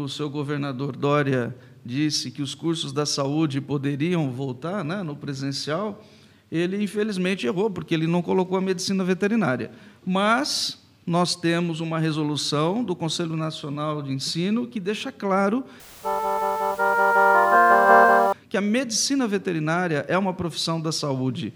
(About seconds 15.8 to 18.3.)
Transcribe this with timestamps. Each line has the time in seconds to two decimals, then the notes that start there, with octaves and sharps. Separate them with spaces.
16.04 G3 A4
16.22 G3
16.41 G3
16.59 G3
16.78 G3 A#4
16.97 G3
17.15 G3
17.34 F4
17.51 A#3 C5
17.70 G3
17.88 A#3
18.07 G3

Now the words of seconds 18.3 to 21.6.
que a medicina veterinária é uma profissão da saúde.